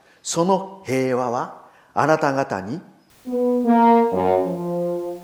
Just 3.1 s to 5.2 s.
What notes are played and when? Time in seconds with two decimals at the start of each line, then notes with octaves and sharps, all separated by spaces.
3.26 B3
3.65 A#3
4.11 F#2
4.45 F3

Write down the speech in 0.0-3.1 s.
その平和はあなた方に